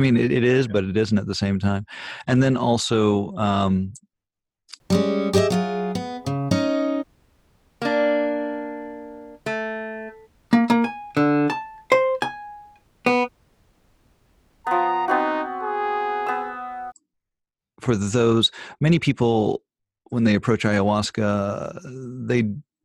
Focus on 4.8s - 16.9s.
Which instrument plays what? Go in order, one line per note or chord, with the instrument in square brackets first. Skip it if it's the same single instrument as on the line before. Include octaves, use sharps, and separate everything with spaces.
[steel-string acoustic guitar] G3 G#3 C#4
G4 G#4 C#5 D#5 E5
F#3 F4 G#4
B3
C#3
C#4 D#4 D#5
[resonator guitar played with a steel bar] A#3 D4
A3
[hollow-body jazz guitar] A#3
A#3
G#5
D3
A5
C5
G#5
B3
[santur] F3 B3 [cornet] A#5
[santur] B3 C4 F#4 [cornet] D#4
[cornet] G#4
[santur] B3 E6